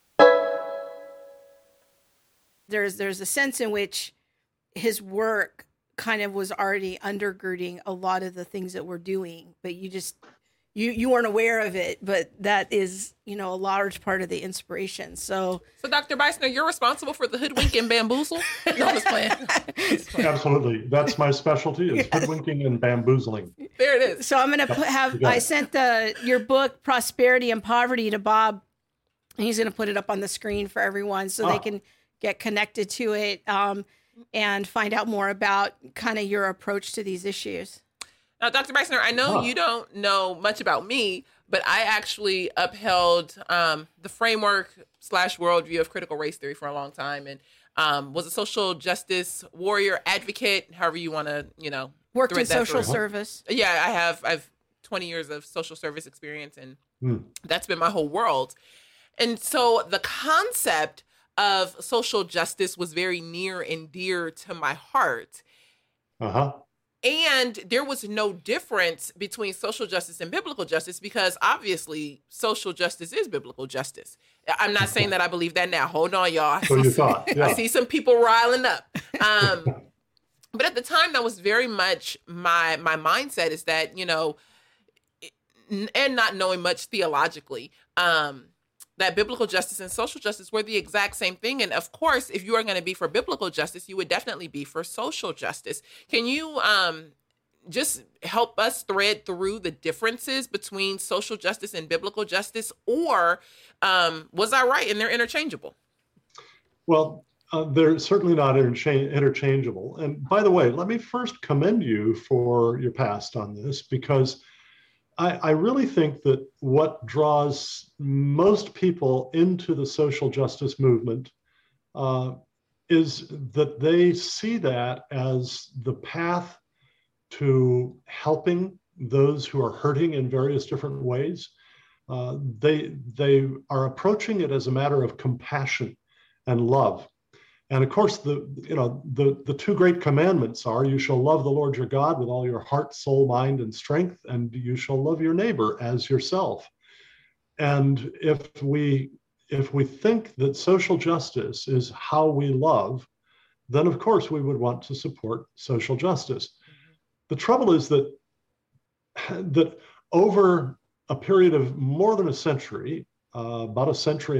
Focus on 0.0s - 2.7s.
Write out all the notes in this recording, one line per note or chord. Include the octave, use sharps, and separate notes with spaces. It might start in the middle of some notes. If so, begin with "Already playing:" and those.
B4 C#5 E5 G#5